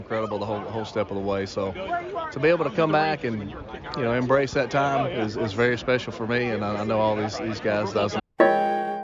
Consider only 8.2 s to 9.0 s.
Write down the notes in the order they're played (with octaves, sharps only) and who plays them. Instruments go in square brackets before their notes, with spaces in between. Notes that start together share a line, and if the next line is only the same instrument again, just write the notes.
[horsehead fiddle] G#3 G5 [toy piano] F4 A#4 D#5 [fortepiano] C#5